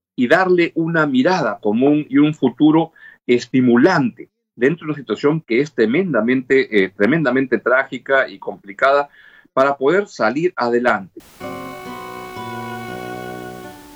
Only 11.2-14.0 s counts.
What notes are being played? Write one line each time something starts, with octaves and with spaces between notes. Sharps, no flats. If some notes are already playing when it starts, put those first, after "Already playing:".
F#1 C4 F#4 C5 D5
B1 B3 B4 C5
A#2 B4
B1 D#4
D4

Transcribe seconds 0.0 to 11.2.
y darle una mirada común y un futuro estimulante dentro de una situación que es tremendamente, eh, tremendamente trágica y complicada para poder salir adelante.